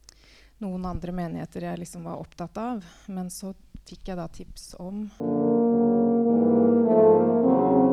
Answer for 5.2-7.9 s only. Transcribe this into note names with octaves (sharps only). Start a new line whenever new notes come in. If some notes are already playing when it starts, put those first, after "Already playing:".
Already playing: F#2 D3 F3 A#3
D2 C#3 F#3
G#2 E3 G3 A#3
G#2 F3 A3
A#3
E2 C#3 F#3 C4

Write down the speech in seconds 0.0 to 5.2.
noen andre menigheter jeg liksom var opptatt av. Men så fikk jeg da tips om